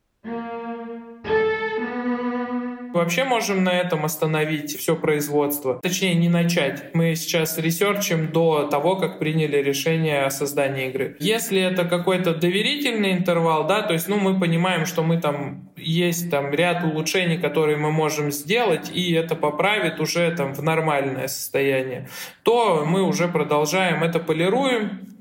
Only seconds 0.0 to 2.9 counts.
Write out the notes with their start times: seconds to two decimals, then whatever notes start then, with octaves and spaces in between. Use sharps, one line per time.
0.23 A#3
1.25 A4
1.81 B3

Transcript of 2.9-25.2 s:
вообще можем на этом остановить все производство. Точнее, не начать. Мы сейчас ресерчим до того, как приняли решение о создании игры. Если это какой-то доверительный интервал, да, то есть ну, мы понимаем, что мы там есть там ряд улучшений, которые мы можем сделать, и это поправит уже там в нормальное состояние, то мы уже продолжаем это полируем,